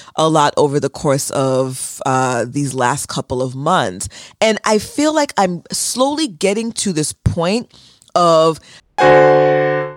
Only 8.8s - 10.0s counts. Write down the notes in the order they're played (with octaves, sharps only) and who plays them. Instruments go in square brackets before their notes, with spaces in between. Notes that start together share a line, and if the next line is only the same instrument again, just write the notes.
[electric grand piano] D3 F#4 C5 F#5 G#5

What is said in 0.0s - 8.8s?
a lot over the course of uh, these last couple of months. And I feel like I'm slowly getting to this point of